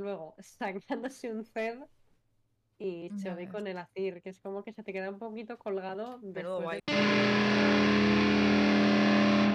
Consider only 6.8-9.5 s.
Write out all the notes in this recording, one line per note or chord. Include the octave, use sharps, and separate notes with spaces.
G#3 D4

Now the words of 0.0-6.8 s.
luego, sacándose un Zed y Chodi ves. con el Azir, que es como que se te queda un poquito colgado después de